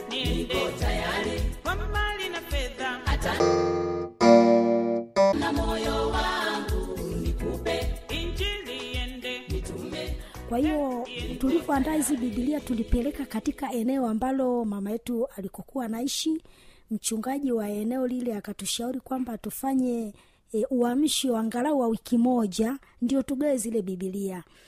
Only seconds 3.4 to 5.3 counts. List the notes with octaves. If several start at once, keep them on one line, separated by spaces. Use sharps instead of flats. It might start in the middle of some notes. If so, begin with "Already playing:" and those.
Already playing: F2 D#3 C4 G4
A#2 G3 A#3
G3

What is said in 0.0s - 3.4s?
niende. Niko tayari. Kwa mali na fedha. Hata